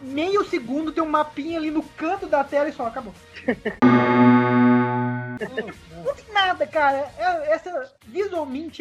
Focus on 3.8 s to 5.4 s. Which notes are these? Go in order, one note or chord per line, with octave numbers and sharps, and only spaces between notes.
B2